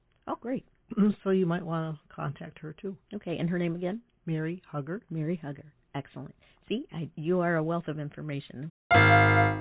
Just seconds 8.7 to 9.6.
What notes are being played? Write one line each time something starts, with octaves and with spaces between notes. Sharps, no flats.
G#1 F5